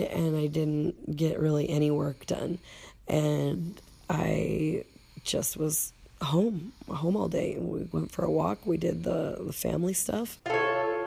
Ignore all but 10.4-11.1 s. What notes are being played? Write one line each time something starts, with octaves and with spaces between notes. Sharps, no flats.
F4 A4 C#5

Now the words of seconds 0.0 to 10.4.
and I didn't get really any work done. And I just was home, home all day. We went for a walk, we did the, the family stuff,